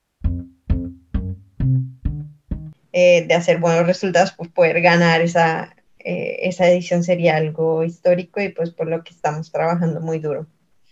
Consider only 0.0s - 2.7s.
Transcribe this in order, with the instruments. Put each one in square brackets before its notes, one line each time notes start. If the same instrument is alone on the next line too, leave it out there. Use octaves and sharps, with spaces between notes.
[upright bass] F2
F2
F#2
C3
D3
D#3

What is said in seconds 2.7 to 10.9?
eh, de hacer buenos resultados, pues poder ganar esa, eh, esa edición sería algo histórico y pues por lo que estamos trabajando muy duro.